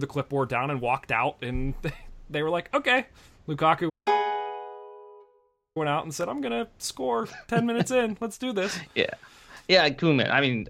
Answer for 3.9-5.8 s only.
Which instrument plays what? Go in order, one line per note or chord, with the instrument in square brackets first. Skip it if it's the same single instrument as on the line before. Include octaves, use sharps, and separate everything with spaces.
[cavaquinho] G#4 B4 D#5 F#5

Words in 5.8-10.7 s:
went out and said, I'm going to score 10 minutes in. Let's do this. Yeah. Yeah, Koeman. I mean,